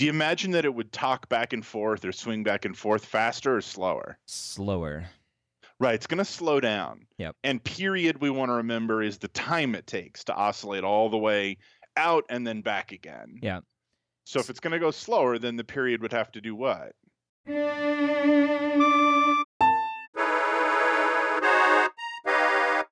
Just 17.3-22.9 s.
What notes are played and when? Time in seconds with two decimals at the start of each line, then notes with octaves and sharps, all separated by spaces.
17.51 D4
18.80 D6
19.61 A5
20.16 D#4 E4 G#4 A4 B4 C#5
21.41 D#4 F#4 G#4 C5 C#5
21.98 A#5
22.26 D#4 G4 B4 C#5 D#5 F5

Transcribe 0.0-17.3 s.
you imagine that it would talk back and forth or swing back and forth faster or slower? Slower. Right, it's going to slow down. Yep. And period we want to remember is the time it takes to oscillate all the way out and then back again. Yeah. So if it's going to go slower, then the period would have to do what?